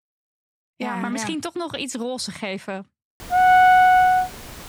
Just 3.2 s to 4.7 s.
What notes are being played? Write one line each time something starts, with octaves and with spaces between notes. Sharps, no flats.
F#5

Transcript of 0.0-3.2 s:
Ja, maar misschien toch nog iets roze geven.